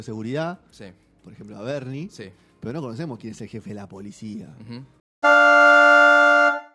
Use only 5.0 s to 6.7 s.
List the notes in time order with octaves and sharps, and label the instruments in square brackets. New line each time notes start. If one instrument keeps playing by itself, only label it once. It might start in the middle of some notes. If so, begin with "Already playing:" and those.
[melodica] D4 F5